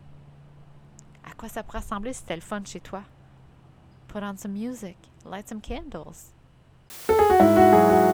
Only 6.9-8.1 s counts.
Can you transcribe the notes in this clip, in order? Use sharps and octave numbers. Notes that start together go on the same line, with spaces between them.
A4
G#4
F#4
G#2 E4
F#4
F#3 G#4
F#4